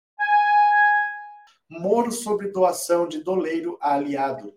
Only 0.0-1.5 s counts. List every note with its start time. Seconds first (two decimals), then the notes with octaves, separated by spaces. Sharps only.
0.20 G#5